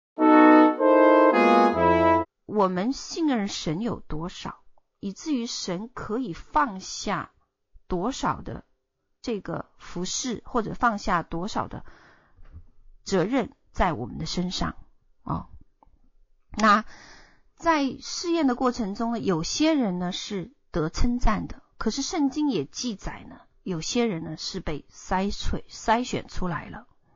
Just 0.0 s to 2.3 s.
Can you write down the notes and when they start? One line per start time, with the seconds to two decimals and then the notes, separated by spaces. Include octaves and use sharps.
0.19 B3 D#4 F#4 A4
0.80 D#4 E4 A4 A#4 C5
1.32 G#3 A#3 B3 F4 F#4 G#4
1.75 F2 E4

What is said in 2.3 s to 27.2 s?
我们信任神有多少，以至于神可以放下多少的这个服侍，或者放下多少的责任在我们的身上哦。那在试验的过程中呢，有些人呢是得称赞的，可是圣经也记载呢，有些人呢是被筛选筛选出来了。